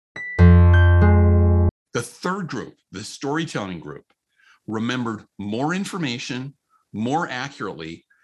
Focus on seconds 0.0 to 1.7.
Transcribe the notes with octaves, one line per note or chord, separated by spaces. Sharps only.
B6
F2
G6
G#3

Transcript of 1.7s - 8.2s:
The third group, the storytelling group, remembered more information more accurately.